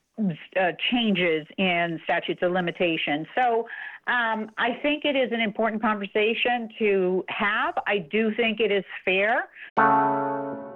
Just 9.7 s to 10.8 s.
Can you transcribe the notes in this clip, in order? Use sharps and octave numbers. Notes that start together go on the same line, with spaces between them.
C#3 A3 F#5